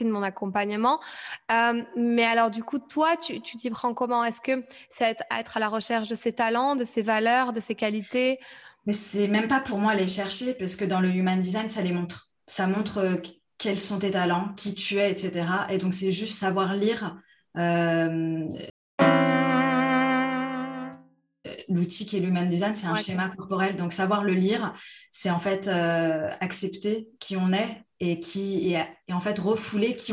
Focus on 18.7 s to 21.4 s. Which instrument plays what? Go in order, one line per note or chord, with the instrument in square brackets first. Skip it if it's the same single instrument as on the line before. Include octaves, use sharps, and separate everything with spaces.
[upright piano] E3 C#4 [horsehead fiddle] C4